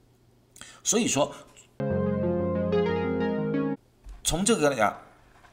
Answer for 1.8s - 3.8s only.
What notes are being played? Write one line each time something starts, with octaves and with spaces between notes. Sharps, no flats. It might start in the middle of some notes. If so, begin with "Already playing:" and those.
Already playing: C#3 G#3 C5
F#2
G#3
F3
F#2
G#3
F3 G#4
F#2 A#4
G#4
C4
G#3 A#4
D#3
C#4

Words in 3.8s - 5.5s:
从这个来讲，